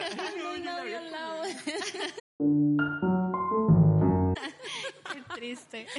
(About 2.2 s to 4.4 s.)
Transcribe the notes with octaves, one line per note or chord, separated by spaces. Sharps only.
D3
F6
F#3
C6
A3
G#1
F#2